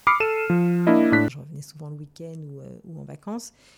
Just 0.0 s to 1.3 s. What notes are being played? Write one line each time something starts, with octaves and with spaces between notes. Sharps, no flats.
B5 D6 D#6 F6 C7 C#7
A4 D#7 E7
F3
A#3 D4 E4 D#5
A2 D4 F#6 B6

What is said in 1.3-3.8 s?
Je revenais souvent le week-end ou, en vacances.